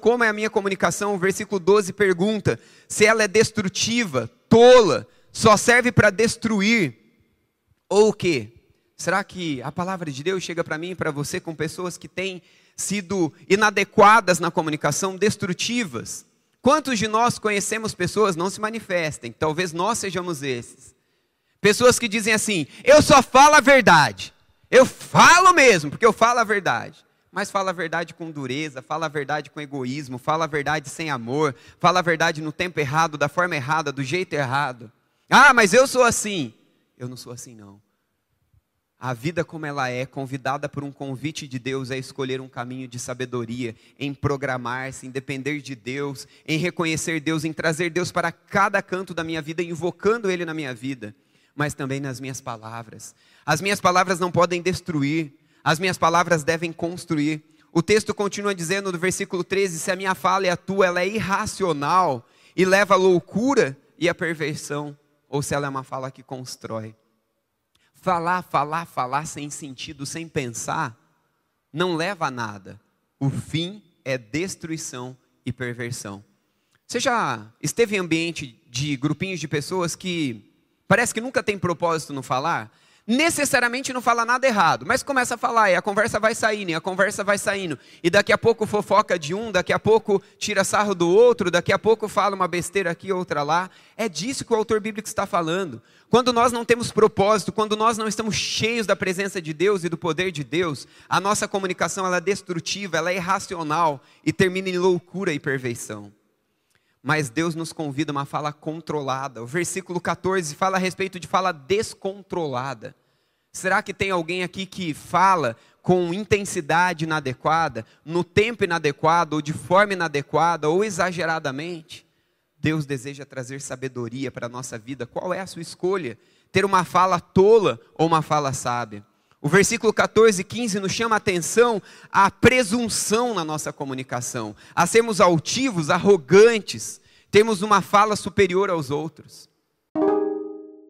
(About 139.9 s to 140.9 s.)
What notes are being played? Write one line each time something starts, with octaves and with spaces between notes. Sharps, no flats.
D#4
G4
G#4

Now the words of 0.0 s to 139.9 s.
Como é a minha comunicação? O versículo 12 pergunta se ela é destrutiva, tola, só serve para destruir, ou o quê? Será que a palavra de Deus chega para mim e para você com pessoas que têm sido inadequadas na comunicação, destrutivas? Quantos de nós conhecemos pessoas, não se manifestem, talvez nós sejamos esses. Pessoas que dizem assim: eu só falo a verdade. Eu falo mesmo, porque eu falo a verdade. Mas fala a verdade com dureza, fala a verdade com egoísmo, fala a verdade sem amor, fala a verdade no tempo errado, da forma errada, do jeito errado. Ah, mas eu sou assim. Eu não sou assim, não. A vida como ela é, convidada por um convite de Deus a escolher um caminho de sabedoria, em programar-se, em depender de Deus, em reconhecer Deus, em trazer Deus para cada canto da minha vida, invocando Ele na minha vida, mas também nas minhas palavras. As minhas palavras não podem destruir, as minhas palavras devem construir. O texto continua dizendo no versículo 13: se a minha fala é a tua, ela é irracional e leva à loucura e à perversão, ou se ela é uma fala que constrói. Falar, falar, falar sem sentido, sem pensar, não leva a nada. O fim é destruição e perversão. Você já esteve em ambiente de grupinhos de pessoas que parece que nunca tem propósito no falar? Necessariamente não fala nada errado, mas começa a falar e a conversa vai saindo, e a conversa vai saindo, e daqui a pouco fofoca de um, daqui a pouco tira sarro do outro, daqui a pouco fala uma besteira aqui, outra lá. É disso que o autor bíblico está falando. Quando nós não temos propósito, quando nós não estamos cheios da presença de Deus e do poder de Deus, a nossa comunicação ela é destrutiva, ela é irracional e termina em loucura e perversão mas Deus nos convida a uma fala controlada. O versículo 14 fala a respeito de fala descontrolada. Será que tem alguém aqui que fala com intensidade inadequada, no tempo inadequado, ou de forma inadequada, ou exageradamente? Deus deseja trazer sabedoria para a nossa vida. Qual é a sua escolha? Ter uma fala tola ou uma fala sábia? O versículo 14 e 15 nos chama a atenção à presunção na nossa comunicação, a sermos altivos, arrogantes, temos uma fala superior aos outros.